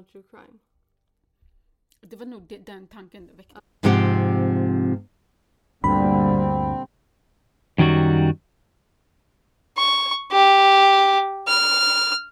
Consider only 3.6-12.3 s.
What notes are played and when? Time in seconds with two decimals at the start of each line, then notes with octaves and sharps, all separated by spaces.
3.83 G#2 C3 F3 C4 G4 F#5
5.84 D2 G2 A#2 D3 G3 C4 B5
7.78 F#2 D#3 F#3 G3 F#4
9.78 C#6
10.32 G4
11.48 F6